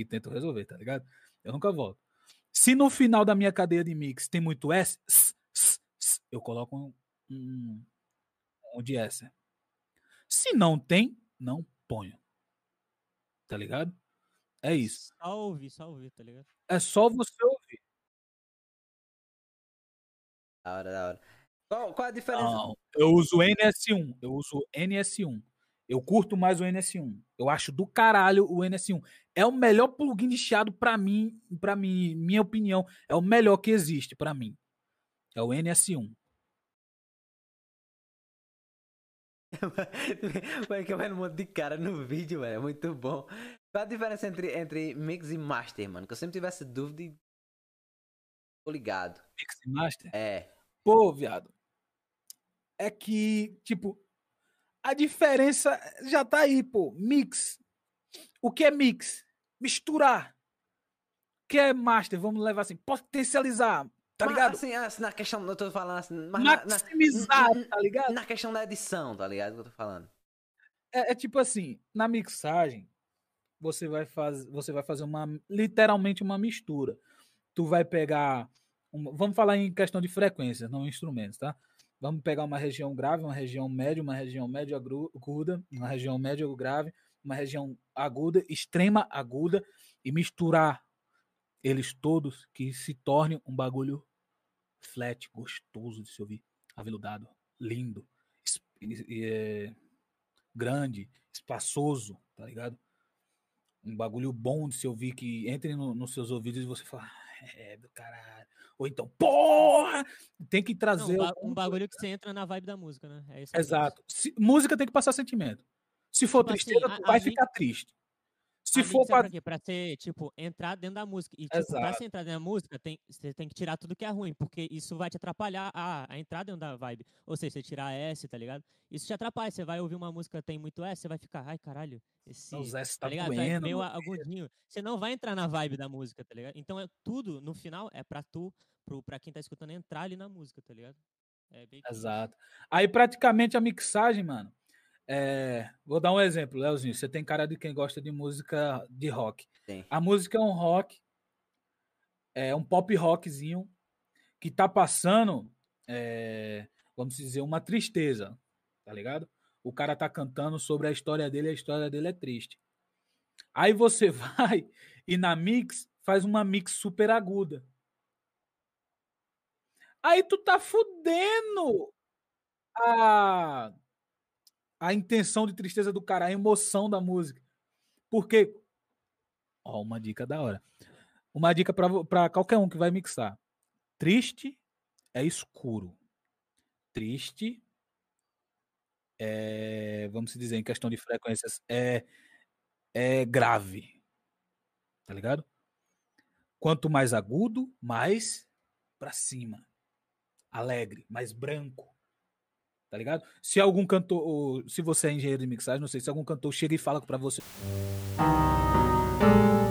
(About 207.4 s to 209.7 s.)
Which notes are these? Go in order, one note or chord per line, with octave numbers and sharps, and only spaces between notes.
G2
G1 C2 D#3 E3 D#4
B2 F#3
A#1 G3 G#3 A4 D5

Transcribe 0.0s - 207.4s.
tento resolver, tá ligado? Eu nunca volto. Se no final da minha cadeia de mix tem muito S, s, s, s, eu coloco um, um, um de S. Se não tem, não ponho. Tá ligado? É isso. Só ouvir, só ouvir, tá ligado? É só você ouvir. Da hora, da hora. Qual, qual a diferença? Não, eu uso NS1. Eu uso NS1. Eu curto mais o NS1. Eu acho do caralho o NS1. É o melhor plugin de chiado pra mim, para mim, minha opinião, é o melhor que existe pra mim. É o NS1. Vai que vai um monte de cara no vídeo, velho. É muito bom. Qual a diferença entre, entre mix e master, mano? Que eu sempre tivesse dúvida e. Tô ligado. Mix e Master. É. Pô, viado. É que, tipo, a diferença já tá aí, pô. Mix. O que é mix? Misturar. O que é master? Vamos levar assim, potencializar. Tá Mas, ligado? Assim, assim, na questão, eu tô falando assim. Mas na, na, Maximizar, tá ligado? na questão da edição, tá ligado? Que eu tô falando. É, é tipo assim, na mixagem, você vai, faz, você vai fazer uma literalmente uma mistura. Tu vai pegar. vamos falar em questão de frequências, não instrumentos, tá? Vamos pegar uma região grave, uma região média, uma região média aguda, uma região média grave, uma região aguda, extrema aguda, e misturar eles todos que se torne um bagulho flat, gostoso de se ouvir, aveludado, lindo, é, grande, espaçoso, tá ligado? Um bagulho bom de se ouvir que entre no- nos seus ouvidos e você fala, "Ah, é do caralho. Ou então, porra! Tem que Não, trazer. um, ba- algum- um bagulho que você entra na vibe da música, né? É Exato. Se- música tem que passar sentimento. Se for Tipo assim, tristeza, a- tu a vai mix- ficar triste. Se for mix pra... pra quê? Pra ser, tipo, entrar dentro da música. E, tipo, pra Exato. você entrar dentro da música, tem, você tem que tirar tudo que é ruim, porque isso vai te atrapalhar a, a entrar dentro da vibe. Ou seja, você tirar S, tá ligado? Isso te atrapalha. Você vai ouvir uma música tem muito S, você vai ficar, ai, caralho, esse. Os S Tá tá ligado? Doendo. meio meu agudinho. Você não vai entrar na vibe da música, tá ligado? Então, é tudo, no final, é pra tu, pro, pra quem tá escutando, entrar ali na música, tá ligado? É bem. Exato. Aí praticamente a mixagem, mano. É, Vou dar um exemplo, Leozinho. Você tem cara de quem gosta de música de rock. Tem. A música é um rock, é um pop rockzinho que tá passando, é, vamos dizer, uma tristeza, tá ligado? O cara tá cantando sobre a história dele, a história dele é triste. Aí você vai e na mix faz uma mix super aguda. Aí tu tá fudendo a, a intenção de tristeza do cara, a emoção da música. Porque, ó, uma dica da hora. Uma dica pra qualquer um que vai mixar. Triste é escuro. Triste é, vamos dizer, em questão de frequências, é, é grave. Tá ligado? Quanto mais agudo, mais pra cima. Alegre, mais branco. Tá ligado? Se algum cantor, se você é engenheiro de mixagem, não sei, se algum cantor chega e fala pra você